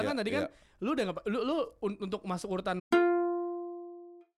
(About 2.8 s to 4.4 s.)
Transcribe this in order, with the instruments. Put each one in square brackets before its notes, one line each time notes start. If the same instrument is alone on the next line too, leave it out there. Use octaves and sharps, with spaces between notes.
[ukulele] F4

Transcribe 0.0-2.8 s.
kan Iya, tadi kan iya. lu udah nggak lu lu un- untuk masuk urutan